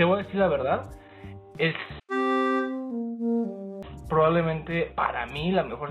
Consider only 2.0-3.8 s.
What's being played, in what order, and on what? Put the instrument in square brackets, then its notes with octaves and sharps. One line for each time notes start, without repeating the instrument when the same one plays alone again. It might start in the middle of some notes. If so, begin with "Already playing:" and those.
[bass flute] C4 [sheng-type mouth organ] G4
[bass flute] A#3
A#3
G3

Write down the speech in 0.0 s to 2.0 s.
voy a decir la verdad. Es